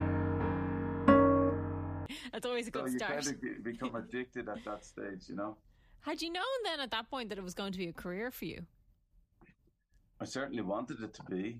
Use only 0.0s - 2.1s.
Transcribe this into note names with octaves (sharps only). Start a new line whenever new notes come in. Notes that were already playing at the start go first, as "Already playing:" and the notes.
Already playing: F#1 F#2 D#3 A#3
F#1 F#2 D#3 A#3
F#1 F#2 D#3 A#3 C#4